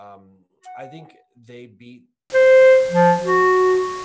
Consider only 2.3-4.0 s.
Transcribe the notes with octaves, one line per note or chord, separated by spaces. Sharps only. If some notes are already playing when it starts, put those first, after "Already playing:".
C5
F3
F#4